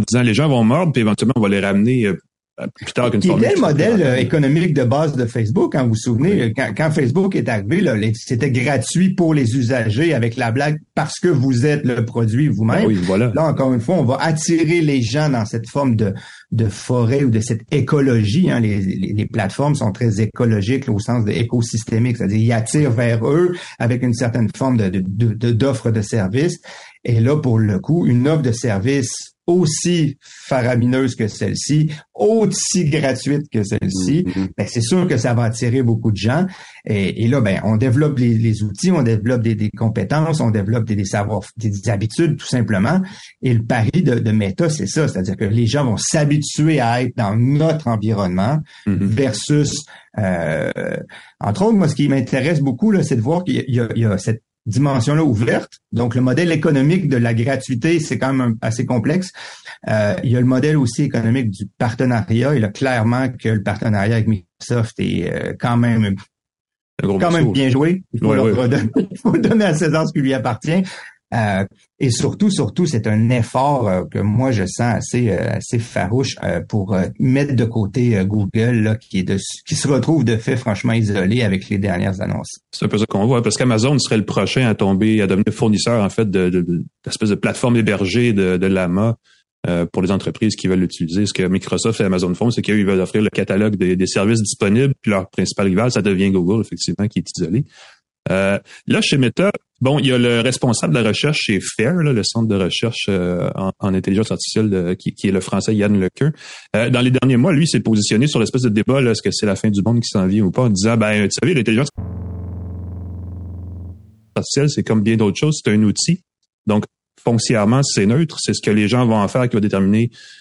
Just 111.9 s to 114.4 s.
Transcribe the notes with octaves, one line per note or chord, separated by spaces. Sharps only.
F2 A2